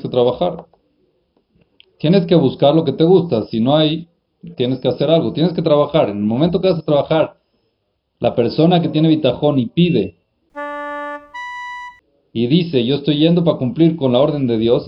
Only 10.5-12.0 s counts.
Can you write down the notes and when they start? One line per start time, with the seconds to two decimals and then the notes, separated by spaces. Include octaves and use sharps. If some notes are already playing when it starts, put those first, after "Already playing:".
10.56 D4
11.34 B5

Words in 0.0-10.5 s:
que trabajar. Tienes que buscar lo que te gusta. Si no hay, tienes que hacer algo. Tienes que trabajar. En el momento que vas a trabajar, la persona que tiene bitajón y pide